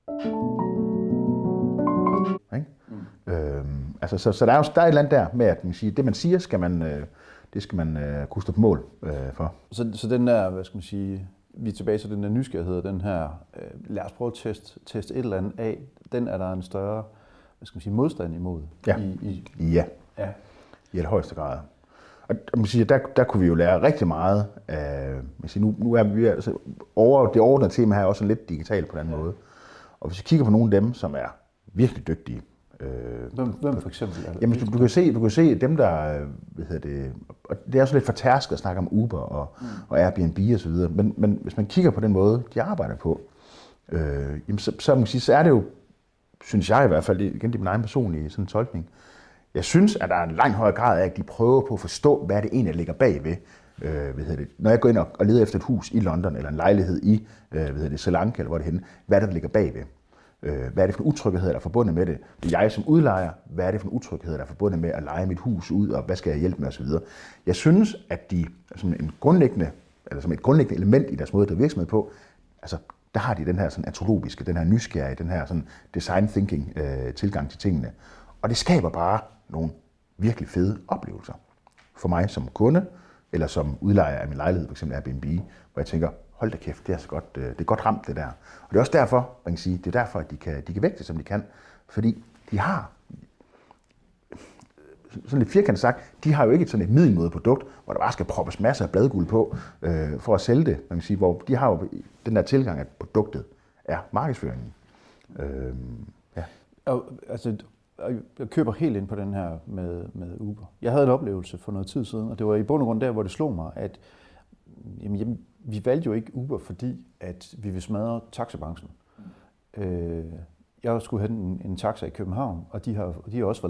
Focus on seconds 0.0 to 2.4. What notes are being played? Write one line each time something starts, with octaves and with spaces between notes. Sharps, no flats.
D4 E5
A3
A5
B2
F#3 A#5
A3
F#3
B2
B2
F#3
B2
D4
C6
F#3
C6
G3 C#6